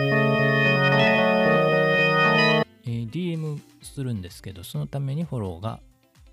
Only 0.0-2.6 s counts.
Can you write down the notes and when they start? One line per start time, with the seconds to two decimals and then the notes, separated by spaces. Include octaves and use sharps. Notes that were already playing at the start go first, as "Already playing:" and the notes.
Already playing: C#3 D#5
0.12 A3
0.39 C#3
0.65 F#3
0.92 A3 D#5
0.99 E5
1.07 D#5
1.18 F#3
1.45 D#3
1.72 F#3
1.99 D#3
2.25 A3
2.38 B5